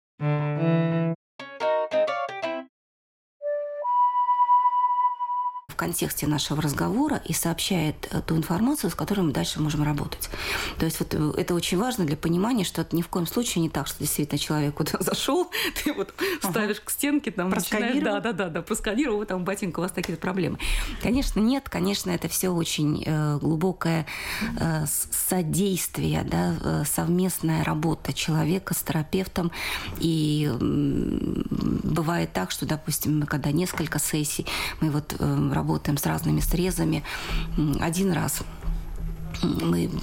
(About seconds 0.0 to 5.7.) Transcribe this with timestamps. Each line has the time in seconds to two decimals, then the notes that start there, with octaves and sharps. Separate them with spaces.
0.21 D3
0.57 E3
1.40 C#4
1.60 D#4 F#4 A#4
1.91 G#3 C4 D#4
2.07 C#5 D5 F5
2.29 G4
2.42 C4 E4 E5
3.42 D5
3.84 B5